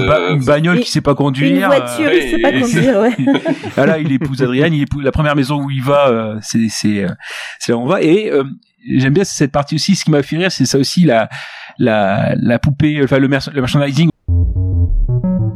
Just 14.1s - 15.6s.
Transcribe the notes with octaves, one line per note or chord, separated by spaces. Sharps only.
F2
A#1
F#2
F2
D1
B2
F#3
A2